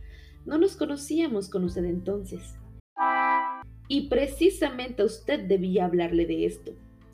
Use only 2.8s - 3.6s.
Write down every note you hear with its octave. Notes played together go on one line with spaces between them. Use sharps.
C4 E4 G5 G#5 B5 D6